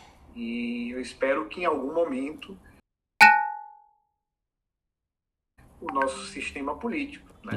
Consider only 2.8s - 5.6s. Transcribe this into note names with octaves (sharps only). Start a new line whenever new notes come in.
G#5 A5 F#6 A#6 E7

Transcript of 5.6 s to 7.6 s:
o nosso sistema político, né?